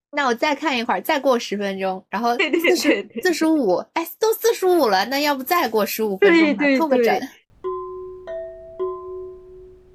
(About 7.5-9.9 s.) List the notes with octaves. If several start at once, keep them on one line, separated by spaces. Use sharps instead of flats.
F#4
E5
F#4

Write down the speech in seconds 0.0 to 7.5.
那我再看一会儿，再过十分钟，然后四十四十五，哎，都四十五了，那要不再过十五分钟吧，对凑个整。